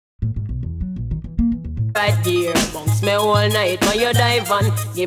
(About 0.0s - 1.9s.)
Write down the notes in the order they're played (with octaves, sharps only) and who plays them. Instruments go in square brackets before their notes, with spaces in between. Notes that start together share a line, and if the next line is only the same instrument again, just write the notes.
[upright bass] A2
G#2
B1
E2
F#3
A#1
D#3
E3
A#3
E3
D#2
A2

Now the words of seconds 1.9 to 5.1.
right gear. Bunks me all night when you dive on. Give